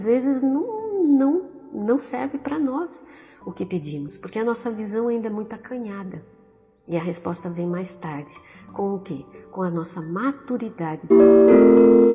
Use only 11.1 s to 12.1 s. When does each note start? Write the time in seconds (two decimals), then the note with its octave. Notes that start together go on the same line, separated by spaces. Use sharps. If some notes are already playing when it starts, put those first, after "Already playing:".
Already playing: A#3 E4 G4
11.20 D5
11.48 A3 C4 F4 A4 A#4
11.77 A#4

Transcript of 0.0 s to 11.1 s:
vezes não, não, não serve para nós o que pedimos, porque a nossa visão ainda é muito acanhada. E a resposta vem mais tarde. Com o quê? Com a nossa maturidade